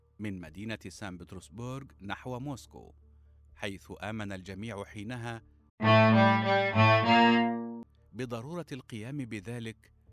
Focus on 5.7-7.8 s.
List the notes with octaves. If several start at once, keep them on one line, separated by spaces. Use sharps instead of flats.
A2 A3
G3
G3
A2 A3
A#2 A#3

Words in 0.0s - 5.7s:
من مدينة سان بطرسبورغ نحو موسكو حيث آمن الجميع حينها